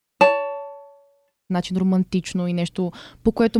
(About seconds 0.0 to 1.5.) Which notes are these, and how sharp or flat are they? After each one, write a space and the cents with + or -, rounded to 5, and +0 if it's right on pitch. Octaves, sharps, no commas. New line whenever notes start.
C#5 +25 A5 +0